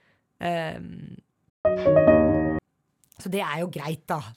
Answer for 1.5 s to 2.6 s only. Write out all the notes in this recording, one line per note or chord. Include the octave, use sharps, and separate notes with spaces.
F#3 D#5
D#3 C#5
D#5
D#2 D#5
D#2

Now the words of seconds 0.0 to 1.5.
um,